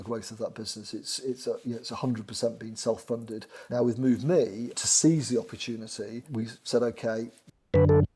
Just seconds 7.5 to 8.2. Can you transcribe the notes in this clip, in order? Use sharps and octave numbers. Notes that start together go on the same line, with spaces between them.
F#2 D3 B4
A4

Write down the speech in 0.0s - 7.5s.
growth of that business. It's it's a, you know, it's 100% been self-funded. Now with Move Me, to seize the opportunity, we said, okay,